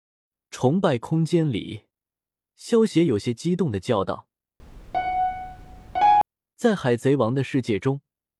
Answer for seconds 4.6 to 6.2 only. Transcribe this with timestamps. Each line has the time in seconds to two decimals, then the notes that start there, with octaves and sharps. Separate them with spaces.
4.95 F#5
5.95 F#5
6.01 G#5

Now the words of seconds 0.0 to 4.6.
崇拜空间里，萧协有些激动的叫道